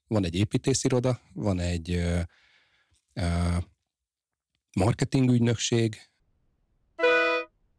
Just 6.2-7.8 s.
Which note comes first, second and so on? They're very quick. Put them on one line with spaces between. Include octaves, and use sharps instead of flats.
E4 B4 D#5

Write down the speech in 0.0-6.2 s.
Van egy építésziroda, van egy uh, uh, marketingügynökség,